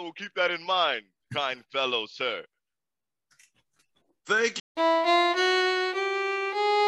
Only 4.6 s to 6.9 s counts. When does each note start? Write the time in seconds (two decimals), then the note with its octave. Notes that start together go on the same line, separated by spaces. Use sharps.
4.77 E4
5.06 F4
5.36 F#4
5.95 G4
6.54 G#4